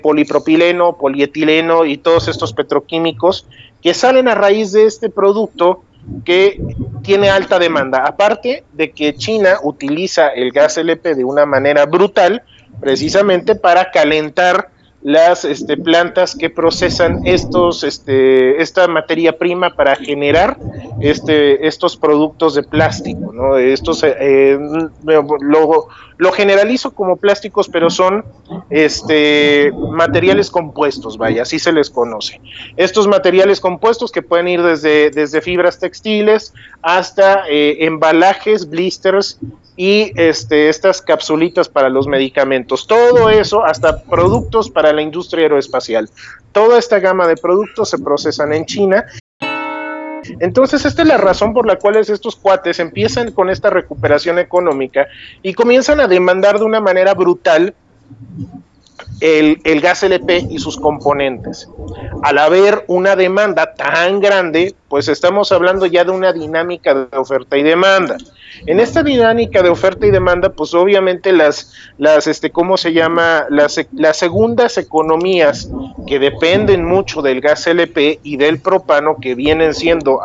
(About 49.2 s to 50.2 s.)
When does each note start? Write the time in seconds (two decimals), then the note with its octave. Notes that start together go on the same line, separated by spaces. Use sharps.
49.42 C#4 D#4 A4 E6 F#6